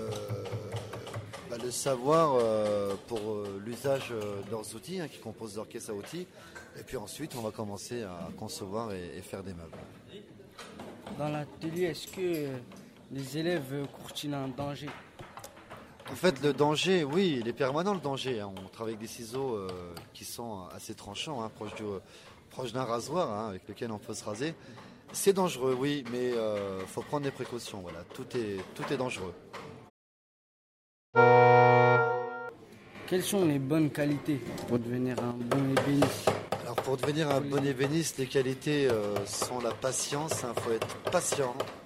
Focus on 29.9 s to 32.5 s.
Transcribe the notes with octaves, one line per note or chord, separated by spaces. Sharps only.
B2 A#4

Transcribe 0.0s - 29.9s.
bah, le savoir pour l'usage de leurs outils, hein, qui composent leur caisse à outils. Et puis ensuite on va commencer à concevoir et, et faire des meubles. Dans l'atelier, est-ce que les élèves courent-ils un danger? En fait, le danger, oui, il est permanent le danger. hein. On travaille avec des ciseaux euh, qui sont assez tranchants, hein, proches, du- proches d'un rasoir hein, avec lequel on peut se raser. C'est dangereux, oui, mais il faut prendre des précautions. Voilà, tout est, tout est dangereux.